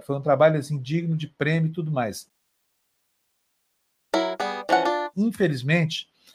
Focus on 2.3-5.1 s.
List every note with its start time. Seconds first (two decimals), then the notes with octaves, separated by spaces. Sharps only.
4.14 F#3 E4 A#4
4.40 G3 B3 G#4
4.69 E3 F3 C#4 F#5
4.85 D4 F4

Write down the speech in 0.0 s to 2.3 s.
Foi um trabalho assim digno de prêmio e tudo mais.